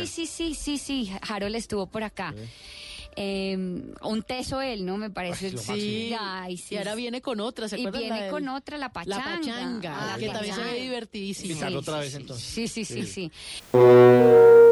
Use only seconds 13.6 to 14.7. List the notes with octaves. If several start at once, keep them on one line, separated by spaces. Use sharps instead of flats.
B2
A#4